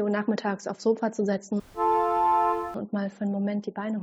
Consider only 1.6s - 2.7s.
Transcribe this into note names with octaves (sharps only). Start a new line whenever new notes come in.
F4 A4